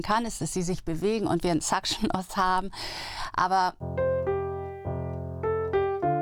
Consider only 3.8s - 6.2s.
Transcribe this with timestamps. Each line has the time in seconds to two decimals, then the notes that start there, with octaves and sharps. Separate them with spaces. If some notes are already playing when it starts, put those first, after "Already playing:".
Already playing: F2 C3
3.98 C5
4.27 G4
4.85 F2 C3
5.43 A4
5.73 G4
6.02 D3 F4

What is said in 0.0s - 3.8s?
kann, ist, dass Sie sich bewegen und wir einen Suction Loss haben. Aber